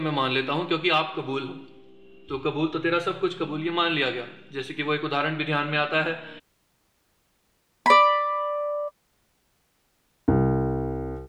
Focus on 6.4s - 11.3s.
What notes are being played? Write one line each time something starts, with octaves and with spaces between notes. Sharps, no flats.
D5 B5
C2